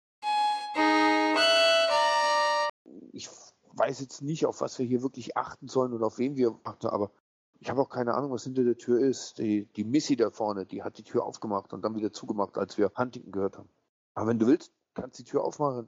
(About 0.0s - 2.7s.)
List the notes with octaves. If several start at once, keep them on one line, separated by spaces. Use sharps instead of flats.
G#5
D#4 G#4
E5 F#6
D5 A#5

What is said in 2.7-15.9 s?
Ich weiß jetzt nicht, auf was wir hier wirklich achten sollen oder auf wen wir achten, aber ich habe auch keine Ahnung, was hinter der Tür ist. Die, die Missy da vorne, die hat die Tür aufgemacht und dann wieder zugemacht, als wir Huntington gehört haben. Aber wenn du willst, kannst du die Tür aufmachen.